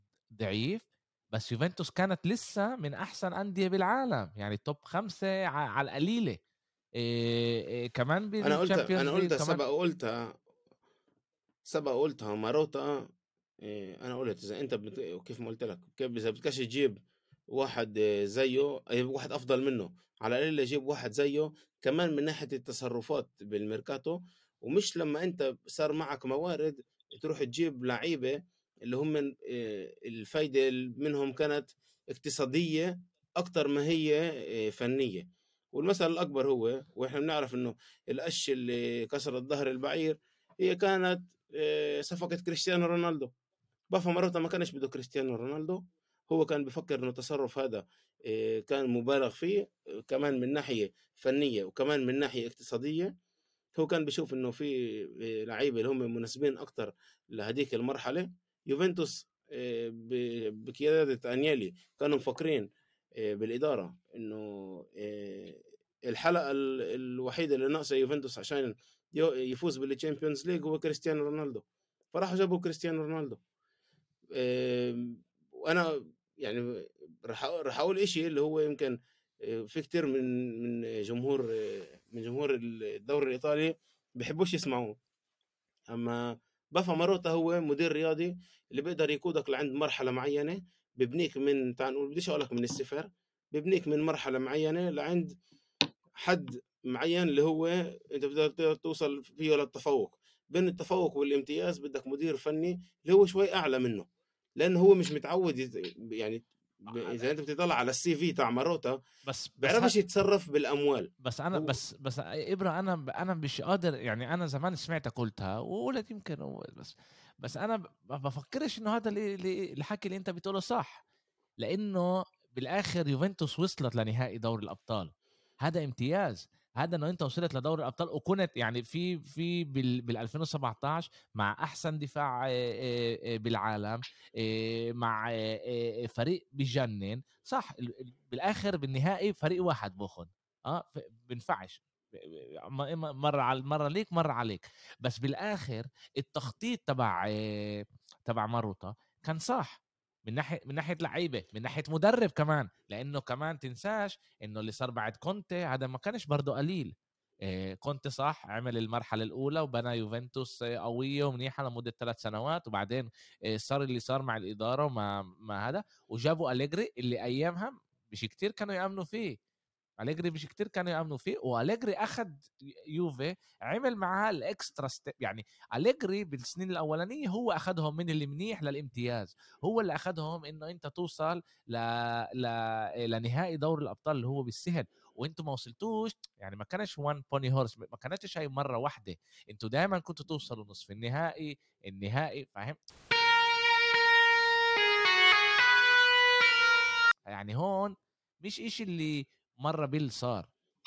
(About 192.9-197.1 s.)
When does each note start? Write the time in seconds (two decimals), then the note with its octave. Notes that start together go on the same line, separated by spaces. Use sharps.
193.12 A#4
193.94 A#4
194.77 G#4
195.05 F#4
195.32 G#4
195.58 B4
196.41 A#4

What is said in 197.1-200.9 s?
يعني هون مش إشي اللي مرة بيل صار.